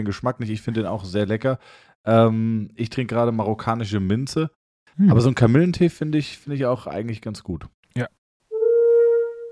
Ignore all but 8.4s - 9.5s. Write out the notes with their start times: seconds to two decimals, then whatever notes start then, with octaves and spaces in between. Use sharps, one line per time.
8.51 A4
8.60 A#4